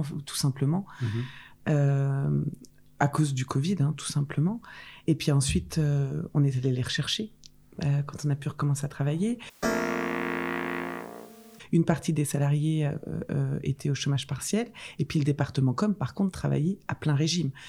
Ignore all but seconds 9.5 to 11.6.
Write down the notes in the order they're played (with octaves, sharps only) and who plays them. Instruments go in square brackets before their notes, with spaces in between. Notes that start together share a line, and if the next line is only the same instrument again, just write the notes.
[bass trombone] A#1 [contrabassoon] F2 [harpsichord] A3 A#3 D4